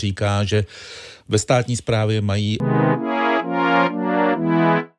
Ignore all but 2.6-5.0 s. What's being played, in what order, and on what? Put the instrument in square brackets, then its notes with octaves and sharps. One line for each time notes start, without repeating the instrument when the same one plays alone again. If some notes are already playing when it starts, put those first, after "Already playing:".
Already playing: [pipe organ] C3 D#3 G#3 B3
A#3 C#4 E4 G#4
F3 A#3 C#4 F4 A#4
F#3 A#3 D4
E3 G#3 B3 E4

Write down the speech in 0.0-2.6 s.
říká, že ve státní správě mají